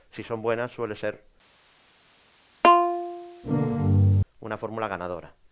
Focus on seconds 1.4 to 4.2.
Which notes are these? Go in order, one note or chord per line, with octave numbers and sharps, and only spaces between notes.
F4
B2 D3 A#3
G2